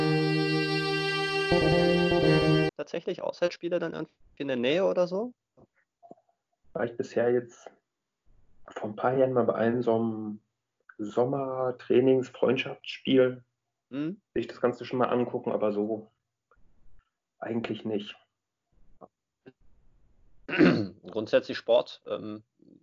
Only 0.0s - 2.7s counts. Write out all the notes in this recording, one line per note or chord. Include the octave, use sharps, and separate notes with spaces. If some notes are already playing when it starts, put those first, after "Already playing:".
Already playing: D#3 G4
F3
D#3
F3
F3
D#3 G4
D#3